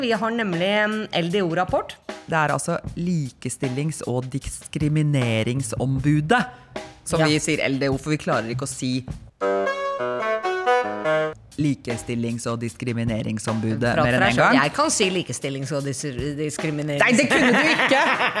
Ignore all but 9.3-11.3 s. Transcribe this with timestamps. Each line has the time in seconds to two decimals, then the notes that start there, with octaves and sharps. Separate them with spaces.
9.42 G2
9.66 C#5
9.99 B2
10.20 A3
10.44 F#4
10.66 B3
10.83 G#2
11.05 D#3